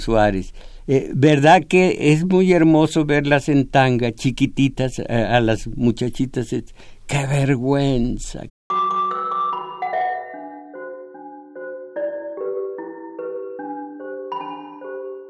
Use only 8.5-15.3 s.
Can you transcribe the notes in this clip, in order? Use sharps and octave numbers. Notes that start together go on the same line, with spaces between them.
F#4 D6
D6
B4 E6
D6
F#4 B5
F#5
B4 E5
D4
F#4 C5
D4
F#4 C5
E4 D5
G4 B4
E4
G4 B4
D4
G4 C5
B5
D4 A5
G4 C5